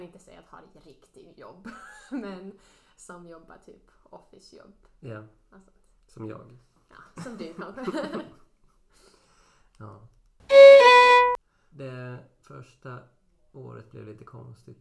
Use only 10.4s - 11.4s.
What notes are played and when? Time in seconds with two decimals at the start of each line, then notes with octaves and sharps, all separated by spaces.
10.51 C#5
10.83 B4